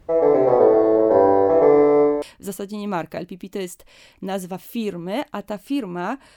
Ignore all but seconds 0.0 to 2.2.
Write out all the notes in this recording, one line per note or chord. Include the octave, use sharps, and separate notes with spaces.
E3
D3
C3
B2
A2
A2
G2
E3
D3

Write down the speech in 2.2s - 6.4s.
W zasadzie nie marka. LPP to jest nazwa firmy, a ta firma